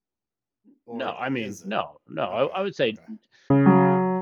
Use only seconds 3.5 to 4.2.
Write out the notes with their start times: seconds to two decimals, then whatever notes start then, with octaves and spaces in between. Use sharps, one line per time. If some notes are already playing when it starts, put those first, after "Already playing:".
Already playing: C#3
3.66 F#3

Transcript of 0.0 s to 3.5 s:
no, I mean, no, no. Okay, I, I would say okay.